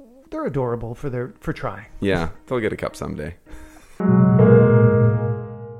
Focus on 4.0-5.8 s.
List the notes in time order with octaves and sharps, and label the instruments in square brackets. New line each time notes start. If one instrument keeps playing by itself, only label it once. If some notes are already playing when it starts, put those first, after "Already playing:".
Already playing: [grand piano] F#3 G#3
[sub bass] B2
C3
B2
[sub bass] B2 [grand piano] G#3 A#3
[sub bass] A#2
A2